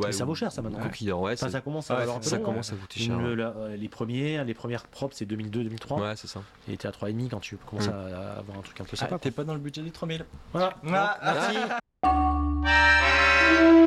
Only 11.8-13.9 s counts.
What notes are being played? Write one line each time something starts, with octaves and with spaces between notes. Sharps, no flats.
D2 D4 C#6
D5 G5 A#5 E6
G3 C#4 F4
E4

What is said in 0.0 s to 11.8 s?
Mais ça ou- vaut cher, ça, maintenant. ou Coquille d'or, ouais. Ça commence à ça long, commence à coûter cher. ouais. la- euh, les premiers, les premières propres, c'est 2002-2003. Ouais, c'est ça. Et était à 3,5 quand tu commences Mm. à avoir un truc un peu Ah, sympa. T'es pas dans le budget des 3000. Voilà. Ah, Merci.